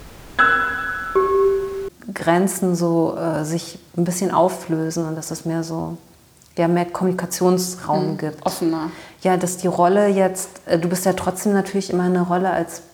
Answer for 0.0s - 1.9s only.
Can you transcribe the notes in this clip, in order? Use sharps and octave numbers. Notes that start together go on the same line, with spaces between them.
E6 F#6 G#6
G4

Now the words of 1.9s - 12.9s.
Grenzen so äh, sich ein bisschen auflösen und dass es mehr so, ja, mehr Kommunikationsraum gibt. offener. Ja, dass die Rolle jetzt, äh, du bist ja trotzdem natürlich immer eine Rolle als